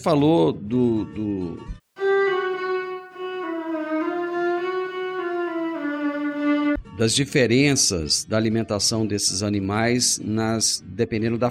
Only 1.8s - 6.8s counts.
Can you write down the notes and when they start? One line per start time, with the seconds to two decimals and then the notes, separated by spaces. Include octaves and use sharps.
1.98 G4
2.27 F#4
2.55 F#4
3.13 F#4
3.43 E4
3.71 D#4
4.01 F4
4.30 F4
4.59 F#4
4.88 F#4
5.18 F4
5.47 E4
5.76 D4
6.34 D4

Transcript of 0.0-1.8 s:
falou do, do,